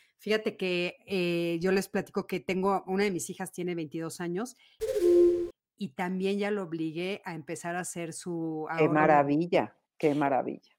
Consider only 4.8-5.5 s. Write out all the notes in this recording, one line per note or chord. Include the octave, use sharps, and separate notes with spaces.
A4
C5
G#4
F4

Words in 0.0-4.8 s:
Fíjate que eh, yo les platico que tengo, una de mis hijas tiene 22 años